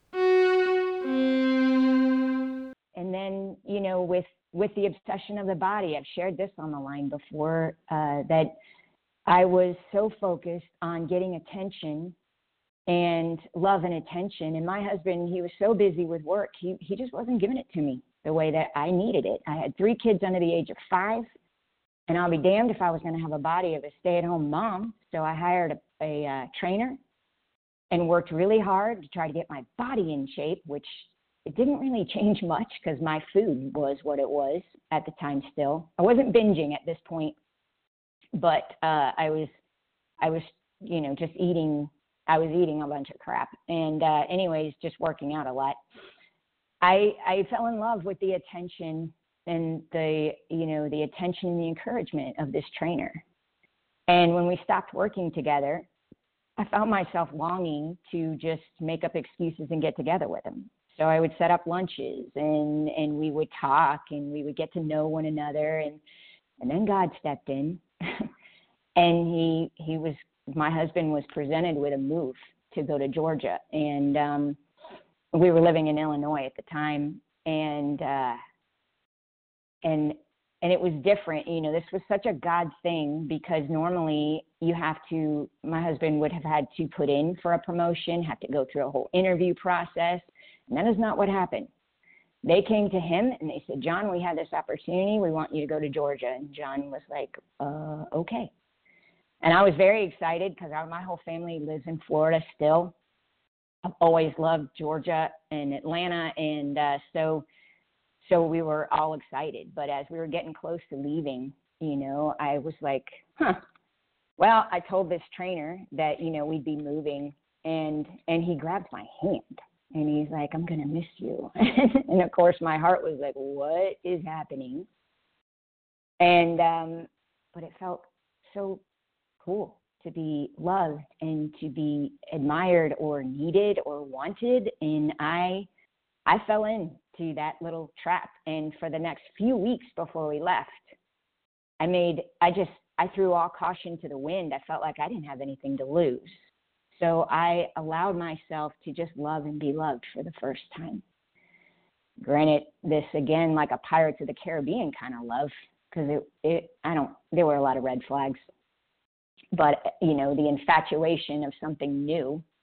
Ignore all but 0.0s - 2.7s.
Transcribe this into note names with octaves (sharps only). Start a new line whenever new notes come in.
F#4
C4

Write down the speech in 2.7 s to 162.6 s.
and then you know with with the obsession of the body, I've shared this on the line before uh, that I was so focused on getting attention and love and attention. And my husband, he was so busy with work, he, he just wasn't giving it to me the way that I needed it. I had three kids under the age of five, and I'll be damned if I was going to have a body of a stay at home mom. So I hired a, a uh, trainer and worked really hard to try to get my body in shape, which it didn't really change much because my food was what it was at the time still. I wasn't binging at this point but uh, I was I was you know just eating I was eating a bunch of crap and uh, anyways just working out a lot. I I fell in love with the attention and the you know the attention and the encouragement of this trainer. And when we stopped working together, I found myself longing to just make up excuses and get together with him. So I would set up lunches and and we would talk and we would get to know one another and and then God stepped in and he he was my husband was presented with a move to go to Georgia, and um, we were living in Illinois at the time, and uh, and and it was different. You know, this was such a God thing because normally you have to. My husband would have had to put in for a promotion, have to go through a whole interview process, and that is not what happened. They came to him and they said, "John, we have this opportunity. We want you to go to Georgia." And John was like, uh, "Okay." And I was very excited because my whole family lives in Florida still. I've always loved Georgia and Atlanta, and uh, so so we were all excited. But as we were getting close to leaving, you know, I was like, huh. Well, I told this trainer that you know we'd be moving, and and he grabbed my hand and he's like, I'm gonna miss you. and of course, my heart was like, what is happening? And um, but it felt so cool to be loved and to be admired or needed or wanted. And i i fell into that little trap. And for the next few weeks before we left i made i just i threw all caution to the wind. I felt like i didn't have anything to lose. So i allowed myself to just love and be loved for the first time. Granted this again like a pirates of the caribbean kind of love because it it i don't there were a lot of red flags but you know the infatuation of something new